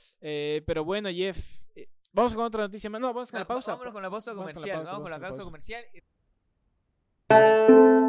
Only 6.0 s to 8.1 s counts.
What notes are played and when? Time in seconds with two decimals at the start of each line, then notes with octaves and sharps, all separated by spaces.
7.30 A3
7.68 C4 A4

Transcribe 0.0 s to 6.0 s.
Eh, pero bueno, Jeff. eh, vamos con otra noticia más. No, vamos con la Va- pausa. Vámonos con la pausa Vamos con la comercial. pausa, Vamos con la vamos con la pausa pausa. comercial y